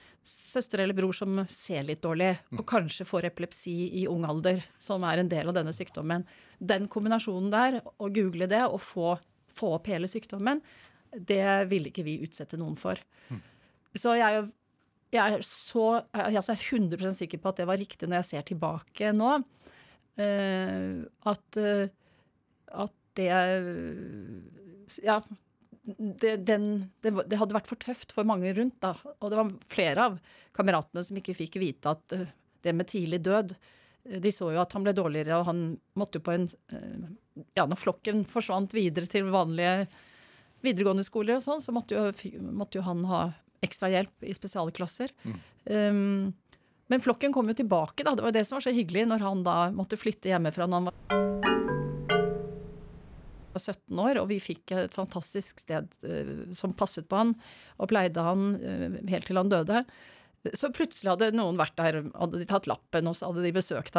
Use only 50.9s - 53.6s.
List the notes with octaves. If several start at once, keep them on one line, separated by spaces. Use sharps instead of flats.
G3 G#4 D5 C6
A#3 B3 C#4 F#4 G4 A4
D3
F3 G#4 A4 F5 D6